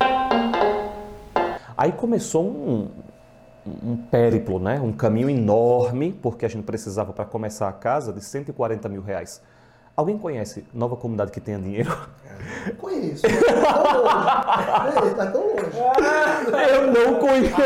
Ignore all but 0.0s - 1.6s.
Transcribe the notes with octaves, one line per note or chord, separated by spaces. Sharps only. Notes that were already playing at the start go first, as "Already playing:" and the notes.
C4
A#3
F3
G#3
F3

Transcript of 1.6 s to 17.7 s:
Aí começou um, um périplo, né? um caminho enorme, porque a gente precisava para começar a casa de 140 mil reais. Alguém conhece nova comunidade que tenha dinheiro? É, conheço. Está tão longe. Eu não conheço.